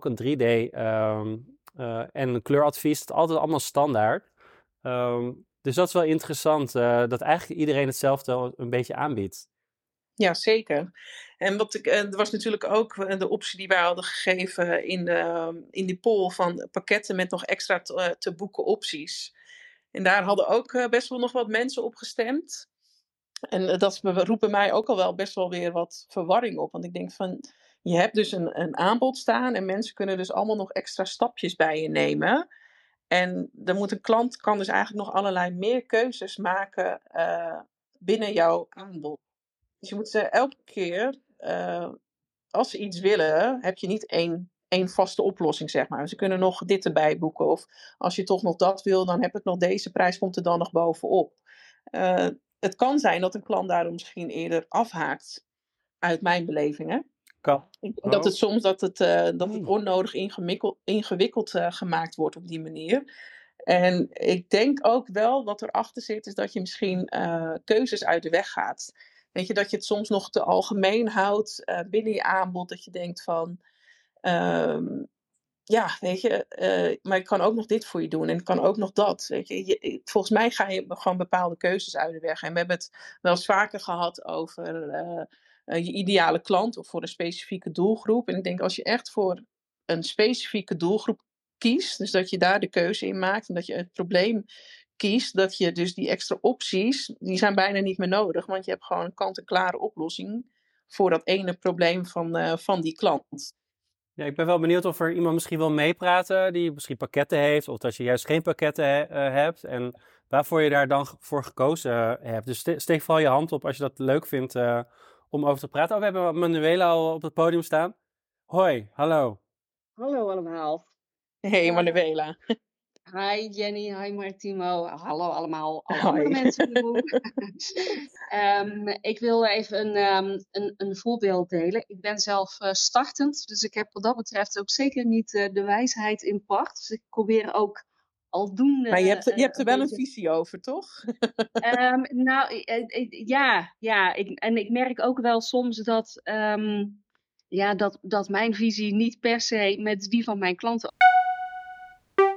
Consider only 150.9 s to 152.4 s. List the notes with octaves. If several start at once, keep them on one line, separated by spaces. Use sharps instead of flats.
F#5
G4